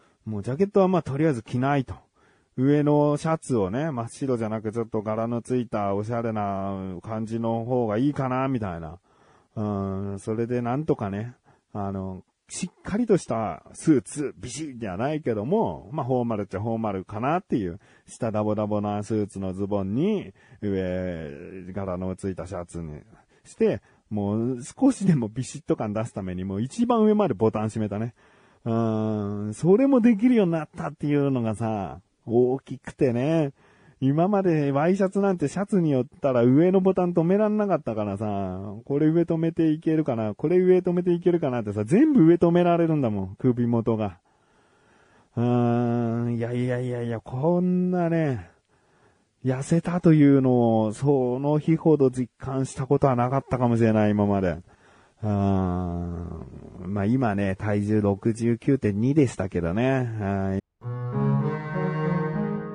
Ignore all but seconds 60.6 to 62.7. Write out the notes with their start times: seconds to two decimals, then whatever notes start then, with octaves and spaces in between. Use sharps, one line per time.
60.83 B2
61.13 C#3 G#3
61.43 D#3
61.73 F#3
62.03 F3
62.33 G#3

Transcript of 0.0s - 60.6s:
もうジャケットはまあとりあえず着ないと。上のシャツをね、真っ白じゃなくちょっと柄のついたおしゃれな感じの方がいいかな、みたいな。うん、それでなんとかね、あの、しっかりとしたスーツ、ビシッじゃないけども、まあ、フォーマルっちゃフォーマルかなっていう、下ダボダボなスーツのズボンに、上、柄のついたシャツにして、もう少しでもビシッと感出すためにもう一番上までボタン閉めたね。うん、それもできるようになったっていうのがさ、大きくてね、今までワイシャツなんてシャツによったら上のボタン止めらんなかったからさ、これ上止めていけるかな、これ上止めていけるかなってさ、全部上止められるんだもん、首元が。うーん、いやいやいやいや、こんなね、痩せたというのを、その日ほど実感したことはなかったかもしれない、今まで。まあ今ね、体重69.2でしたけどね。